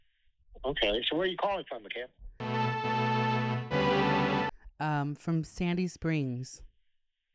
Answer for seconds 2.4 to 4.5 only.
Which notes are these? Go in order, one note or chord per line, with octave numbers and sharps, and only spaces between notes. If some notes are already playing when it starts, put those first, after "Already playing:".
Already playing: B2 A3
A4
B2 A3
D2 C#3 G3 B3 B4
G4
A4
A4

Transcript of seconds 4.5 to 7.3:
Um, from Sandy Springs,